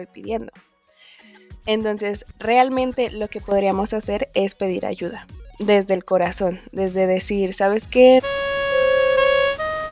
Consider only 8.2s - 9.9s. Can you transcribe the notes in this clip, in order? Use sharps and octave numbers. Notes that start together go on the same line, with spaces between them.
C#5
C5
C#5
D#5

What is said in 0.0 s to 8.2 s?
pidiendo. Entonces, realmente lo que podríamos hacer es pedir ayuda desde el corazón, desde decir, ¿sabes qué?